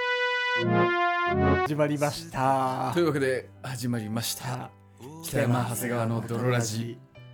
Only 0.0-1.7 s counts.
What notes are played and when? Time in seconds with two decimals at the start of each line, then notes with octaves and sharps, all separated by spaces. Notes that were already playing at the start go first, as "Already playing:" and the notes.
Already playing: B4
0.58 A#2 F3 G#3 F4
1.28 F2 C#3 G#3 F#4